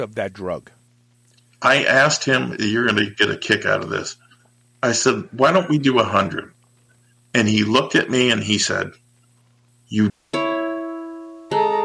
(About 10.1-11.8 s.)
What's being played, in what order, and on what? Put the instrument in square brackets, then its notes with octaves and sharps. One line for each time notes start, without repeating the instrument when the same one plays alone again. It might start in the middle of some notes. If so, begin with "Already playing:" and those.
[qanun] E4 C#5
[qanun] G#3 [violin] A4 A#5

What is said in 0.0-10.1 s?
of that drug. I asked him, "You're going to get a kick out of this." I said, "Why don't we do a hundred? And he looked at me and he said, "You